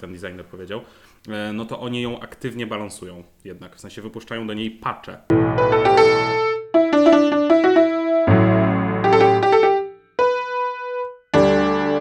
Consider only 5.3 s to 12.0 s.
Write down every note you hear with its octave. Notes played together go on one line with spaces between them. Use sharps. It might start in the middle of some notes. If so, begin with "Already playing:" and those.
Already playing: B1 A2 E3
B4
A4
G4
A4
E4
D4
E4
D4
D4
E4
F#4
E4
A1 A2 F#3
G4
A4
G4
G4
A4
G4
B4
D2 D3 G3 D4